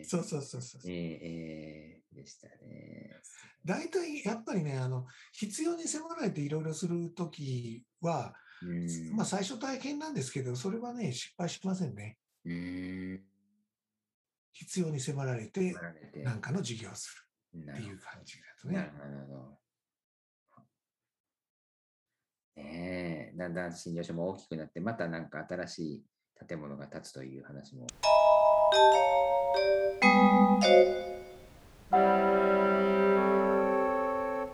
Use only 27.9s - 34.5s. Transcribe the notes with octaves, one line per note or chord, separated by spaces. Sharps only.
D#5 E5 G#5 A#5 B5
G4 D#5 A5
C#5 F5 A#5
G4 D5
G3 G#3 B3 B4 G#5 D#6
F#4 C5 C#5 D#5 F5
C3 F#3 G3 E4 G4 F#5
C4 A4 C#5